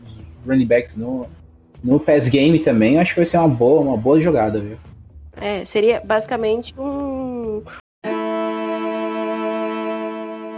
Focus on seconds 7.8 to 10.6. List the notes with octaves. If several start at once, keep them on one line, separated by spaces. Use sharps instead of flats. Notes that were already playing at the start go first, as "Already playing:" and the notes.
A3 E4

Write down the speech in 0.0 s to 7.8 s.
running backs no, no pass game também, acho que vai ser uma boa, uma boa jogada, viu? É, seria basicamente um,